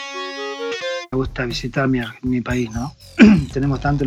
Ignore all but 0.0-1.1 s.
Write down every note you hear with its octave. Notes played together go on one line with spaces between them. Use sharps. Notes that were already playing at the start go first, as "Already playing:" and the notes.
Already playing: C#4
F#4
G#4
A#4
F#4
F4 C5